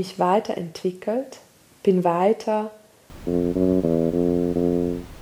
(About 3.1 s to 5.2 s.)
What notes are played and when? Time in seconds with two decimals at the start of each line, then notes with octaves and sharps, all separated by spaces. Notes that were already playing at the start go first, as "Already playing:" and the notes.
3.27 F2
3.55 F#2
3.83 E2
4.12 F2
4.55 F2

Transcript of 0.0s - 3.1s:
mich weiterentwickelt, bin weiter